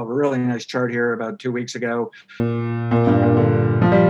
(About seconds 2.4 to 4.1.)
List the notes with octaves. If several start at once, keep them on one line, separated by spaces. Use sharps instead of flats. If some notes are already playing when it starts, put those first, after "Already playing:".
Already playing: A#2
A#2
G2
A#2
D3
F3
G3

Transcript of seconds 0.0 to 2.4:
a really nice chart here about two weeks ago.